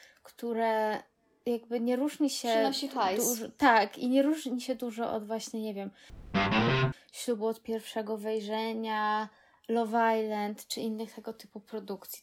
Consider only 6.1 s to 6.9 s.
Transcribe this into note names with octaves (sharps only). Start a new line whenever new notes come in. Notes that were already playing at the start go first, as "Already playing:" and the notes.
G2
A2
A#2
C3